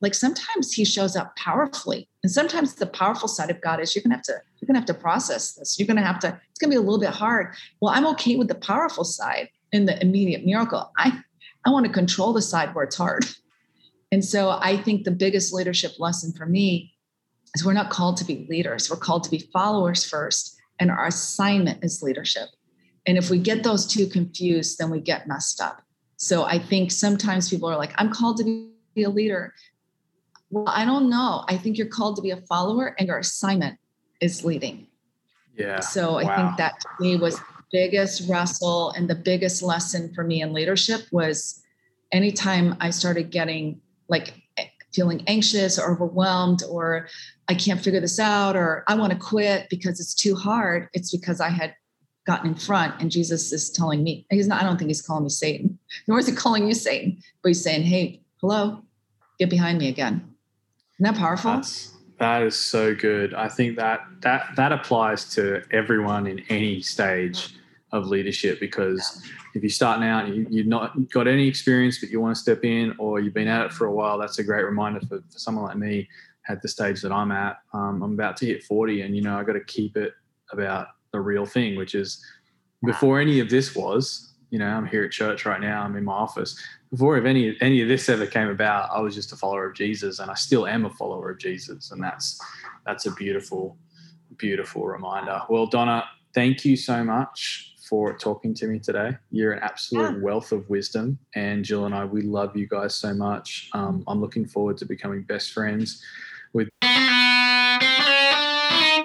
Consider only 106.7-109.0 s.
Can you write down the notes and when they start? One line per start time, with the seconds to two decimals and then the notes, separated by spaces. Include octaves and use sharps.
106.83 B3
106.96 C4
107.08 B3
107.81 C4
108.00 D4
108.06 C#4
108.31 D4
108.71 E4
108.80 D#4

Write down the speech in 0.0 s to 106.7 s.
like sometimes he shows up powerfully. And sometimes the powerful side of God is you're gonna have to, you're gonna have to process this. You're gonna have to, it's gonna be a little bit hard. Well, I'm okay with the powerful side in the immediate miracle. I I want to control the side where it's hard. And so I think the biggest leadership lesson for me is we're not called to be leaders. We're called to be followers first, and our assignment is leadership. And if we get those two confused, then we get messed up. So I think sometimes people are like, I'm called to be a leader. Well, I don't know. I think you're called to be a follower, and your assignment is leading. Yeah. So I wow. think that to me was the biggest wrestle and the biggest lesson for me in leadership was anytime I started getting like feeling anxious or overwhelmed or I can't figure this out or I want to quit because it's too hard, it's because I had gotten in front and Jesus is telling me, he's not, I don't think he's calling me Satan, nor is he calling you Satan, but he's saying, hey, hello, get behind me again. Isn't that powerful? That's, that is so good. I think that that that applies to everyone in any stage of leadership because if you're starting out and you, have not got any experience but you want to step in or you've been at it for a while that's a great reminder for, for someone like me at the stage that i'm at. Um, i'm about to hit 40 and you know i got to keep it about the real thing which is before any of this was you know i'm here at church right now i'm in my office. Before if any any of this ever came about i was just a follower of jesus and i still am a follower of jesus and that's that's a beautiful beautiful reminder. Well donna thank you so much for talking to me today. You're an absolute yeah. wealth of wisdom. And Jill and I, we love you guys so much. Um, I'm looking forward to becoming best friends with